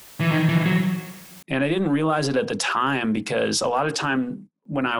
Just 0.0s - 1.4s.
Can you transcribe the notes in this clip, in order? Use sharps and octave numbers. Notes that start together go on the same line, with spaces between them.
E3
D#3
E3
F#3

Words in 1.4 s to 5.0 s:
And I didn't realize it at the time because a lot of time when I